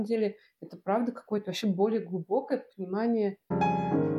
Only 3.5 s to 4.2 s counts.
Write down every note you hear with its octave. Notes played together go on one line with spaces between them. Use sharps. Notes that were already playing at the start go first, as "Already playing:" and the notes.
Already playing: F2 C#3 G3
G#5
G#2 D#3 A#3 C#4